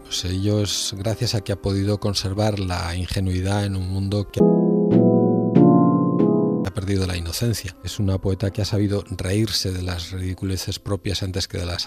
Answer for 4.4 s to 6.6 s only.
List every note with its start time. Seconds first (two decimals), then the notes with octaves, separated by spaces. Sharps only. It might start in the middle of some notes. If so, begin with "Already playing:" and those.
Already playing: F3 G#3 B3 E4 G#4
4.91 A#2 F#3 B3 E4
5.55 C#3 F3 A#3 D4 F4
6.19 G#3 B3 E4 G#4 B4